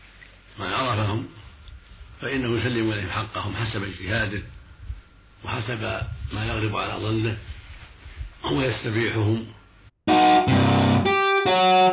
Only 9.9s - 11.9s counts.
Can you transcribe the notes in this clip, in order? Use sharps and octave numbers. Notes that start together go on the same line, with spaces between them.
D#4 F#4
G2 C3
G4
F#4 C#5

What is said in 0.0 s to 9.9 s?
من عرفهم فإنه يسلم إليهم حقهم حسب اجتهاده وحسب ما يغلب على ظنه ويستبيحهم